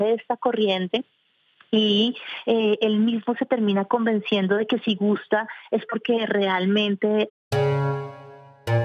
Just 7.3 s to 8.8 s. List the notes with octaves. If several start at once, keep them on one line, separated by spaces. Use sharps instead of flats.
C#3
A#2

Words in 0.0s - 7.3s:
de esta corriente y eh, él mismo se termina convenciendo de que si gusta es porque realmente